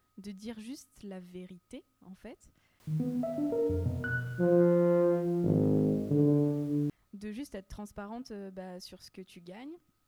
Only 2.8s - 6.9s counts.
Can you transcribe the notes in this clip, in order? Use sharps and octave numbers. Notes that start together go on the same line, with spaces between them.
D#3
B3
E5
D4
A#4
F2
B2
F#6
F3
G#1
D3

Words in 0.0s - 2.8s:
de dire juste la vérité, en fait?